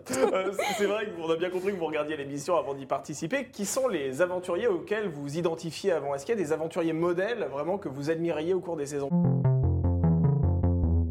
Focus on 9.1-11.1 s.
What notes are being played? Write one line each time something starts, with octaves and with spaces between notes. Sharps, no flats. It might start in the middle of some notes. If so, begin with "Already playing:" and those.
Already playing: F3
C3
C3
F2
F2
E3
C#3
F2
F2
E2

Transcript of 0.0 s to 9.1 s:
Euh, c'est- c'est vrai qu'on a bien compris que vous regardiez l'émission avant d'y participer. Qui sont les aventuriers auxquels vous vous identifiez avant? Est-ce qu'il y a des aventuriers modèles vraiment que vous admiriez au cours des saisons